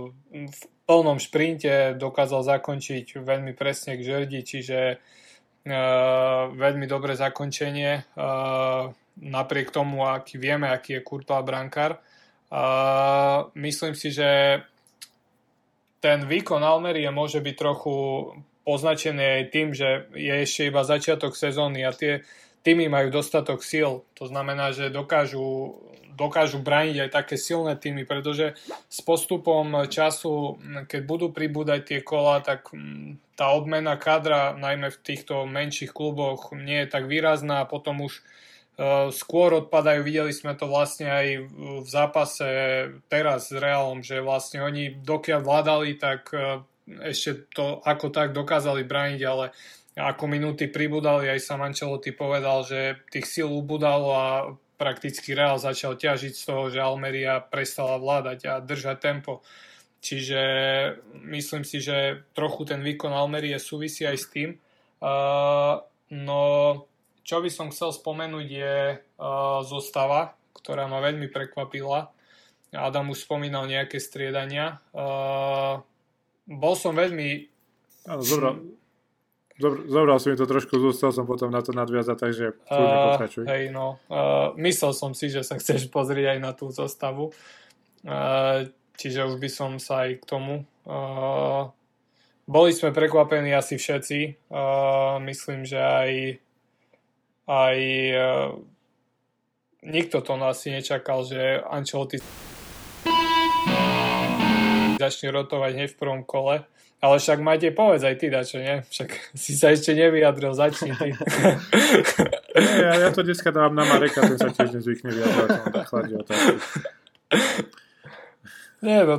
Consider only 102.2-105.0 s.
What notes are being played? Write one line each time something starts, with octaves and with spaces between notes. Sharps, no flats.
E4 B5
F#3 B3
A3 D#4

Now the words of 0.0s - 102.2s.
v plnom šprinte dokázal zakončiť veľmi presne k žerdi, čiže veľmi dobré zakončenie napriek tomu, aký vieme, aký je Kurtová brankár. Myslím si, že ten výkon Almerie môže byť trochu označené aj tým, že je ešte iba začiatok sezóny a tie týmy majú dostatok síl. To znamená, že dokážu, dokážu brániť aj také silné týmy, pretože s postupom času, keď budú pribúdať tie kola, tak mm, tá obmena kadra, najmä v týchto menších kluboch, nie je tak výrazná a potom už e, skôr odpadajú. Videli sme to vlastne aj v zápase teraz s Realom, že vlastne oni dokiaľ vládali, tak e, ešte to ako tak dokázali brániť, ale ako minúty pribudali, aj sa Ancelotti povedal, že tých síl ubudalo a prakticky Real začal ťažiť z toho, že Almeria prestala vládať a držať tempo. Čiže myslím si, že trochu ten výkon Almerie súvisí aj s tým. Uh, no, čo by som chcel spomenúť je uh, zostava, ktorá ma veľmi prekvapila. Adam už spomínal nejaké striedania. Uh, bol som veľmi... Áno, zobral, zobral som mi to trošku, zostal som potom na to nadviazať, takže kľudne pokračuj. Uh, hej, no. Uh, myslel som si, že sa chceš pozrieť aj na tú zostavu. Uh, čiže už by som sa aj k tomu. Uh, boli sme prekvapení asi všetci. Uh, myslím, že aj, aj uh, nikto to asi nečakal, že Ancelotti